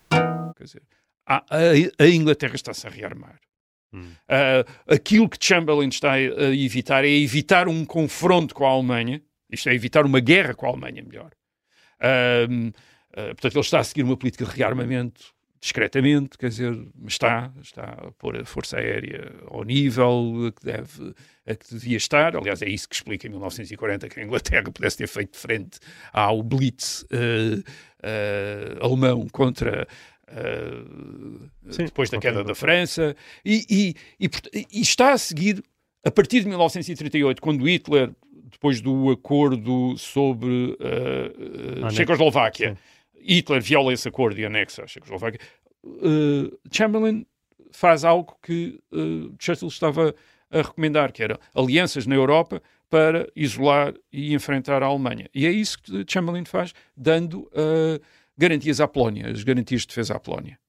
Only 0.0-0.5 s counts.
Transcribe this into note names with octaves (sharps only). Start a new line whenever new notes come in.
E3 B3 D#4 A#4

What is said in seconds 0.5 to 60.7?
Quer dizer, a, a- a Inglaterra está-se a rearmar. Ah, aquilo que Chamberlain está a, evitar é evitar um confronto com a Alemanha, isto é, evitar uma guerra com a Alemanha, melhor. Ahm, ah, portanto, ele está a seguir uma política de rearmamento discretamente, quer dizer, está, está a pôr a Força Aérea ao nível que, deve, que devia estar. Aliás, é isso que explica em 1940 que a Inglaterra pudesse ter feito frente ao Blitz ah, ah, alemão contra. Ah, Sim, depois da queda da. França, e, e, e, e está a seguir, a partir de 1938, quando Hitler, depois do acordo sobre uh, uh. Checoslováquia, Hitler viola esse acordo e anexa a Checoslováquia, Chamberlain faz algo que Churchill estava a recomendar, que era alianças na Europa para isolar e enfrentar a Alemanha. E é isso que Chamberlain faz, dando uh, garantias à Polónia, as garantias de defesa à Polónia.